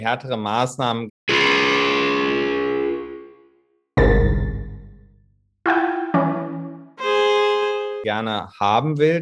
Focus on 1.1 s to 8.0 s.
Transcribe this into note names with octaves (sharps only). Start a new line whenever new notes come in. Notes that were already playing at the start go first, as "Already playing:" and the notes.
F4 G#4
G1 C2 G#2 A#4 A6
E4 F4 F#5 G5
E3 C#4
G#4 C5